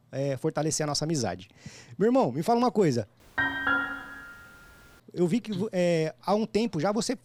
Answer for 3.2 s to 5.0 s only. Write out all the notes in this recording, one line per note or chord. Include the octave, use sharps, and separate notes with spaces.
G6 A#6
F6 G#6